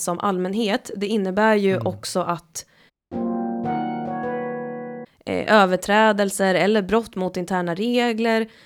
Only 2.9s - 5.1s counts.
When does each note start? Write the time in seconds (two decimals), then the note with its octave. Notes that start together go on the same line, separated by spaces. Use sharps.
3.12 F#3 G3 A#3 C4 F4
3.64 D#3 A#4 F#5
4.05 C#5 F#5
4.23 B4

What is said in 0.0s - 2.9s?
som allmänhet, det innebär ju mm. också att